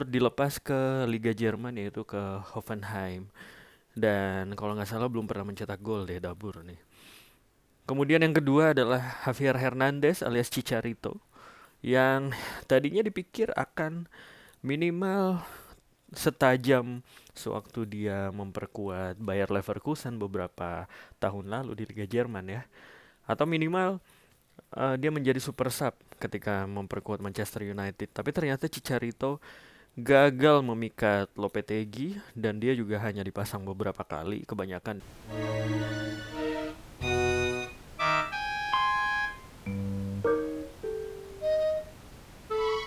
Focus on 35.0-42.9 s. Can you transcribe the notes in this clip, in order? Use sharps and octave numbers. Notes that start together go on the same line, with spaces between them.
A2 D#4 C#5 B6
F#6 A6
D#4 A#4 E5
F1 B2 F#4 D#6
D#3 E5 D6
G5 G#5
C6
G2 D7
D#4 A#4 C#5 D6 G6
G4 A4
D#5
A4 B5 C#6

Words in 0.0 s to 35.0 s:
dilepas ke Liga Jerman yaitu ke Hoffenheim. Dan kalau nggak salah belum pernah mencetak gol deh Dabur nih. Kemudian yang kedua adalah Javier Hernandez alias Chicharito yang tadinya dipikir akan minimal setajam sewaktu dia memperkuat Bayer Leverkusen beberapa tahun lalu di Liga Jerman ya. Atau minimal uh, dia menjadi super sub ketika memperkuat Manchester United. Tapi ternyata Chicharito gagal memikat Lopetegui dan dia juga hanya dipasang beberapa kali kebanyakan